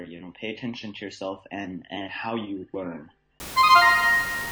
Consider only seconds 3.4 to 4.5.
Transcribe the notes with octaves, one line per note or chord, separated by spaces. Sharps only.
C6
D#6
C6
F5
A#5